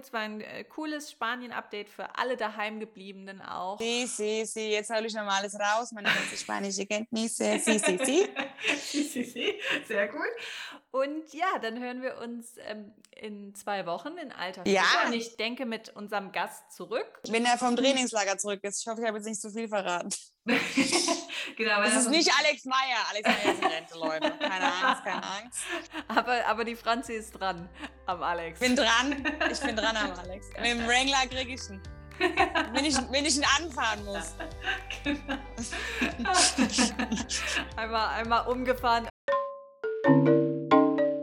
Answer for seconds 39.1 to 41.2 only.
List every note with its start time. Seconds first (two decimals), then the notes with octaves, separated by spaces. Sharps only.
39.28 C#5 C6
39.84 A4
40.04 D3 C4 C#4 E4 C#5
40.26 E4 A#4 D5
40.71 C#4 D#4 A4 D#5 G5 C6
40.98 D5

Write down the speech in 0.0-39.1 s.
Es war ein äh, cooles Spanien-Update für alle daheimgebliebenen auch. sí, sí, sí, jetzt hole ich noch mal alles raus, meine ganze spanische Kenntnisse. Sie, sie, sie. Sehr gut. Und ja, dann hören wir uns ähm, in zwei Wochen in alter Ja. Frische. Und ich denke mit unserem Gast zurück. Wenn er vom Trainingslager zurück ist. Ich hoffe, ich habe jetzt nicht zu viel verraten. genau, weil Es ist das- nicht Alex Meyer. Alex Meyer ist in Rente, Leute. Keine Angst, keine Angst. Aber, aber die Franzi ist dran am Alex. Ich bin dran. Ich bin dran am Alex. Mit dem Wrangler kriege ich ihn. Wenn ich, wenn ich ihn anfahren muss. einmal, einmal umgefahren.